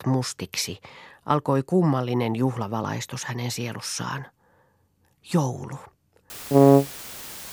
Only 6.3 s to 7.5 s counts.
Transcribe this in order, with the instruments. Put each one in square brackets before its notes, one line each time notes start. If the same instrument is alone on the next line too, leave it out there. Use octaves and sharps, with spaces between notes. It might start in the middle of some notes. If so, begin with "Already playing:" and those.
[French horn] C#3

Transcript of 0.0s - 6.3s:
mustiksi, alkoi kummallinen juhlavalaistus hänen sielussaan. Joulu.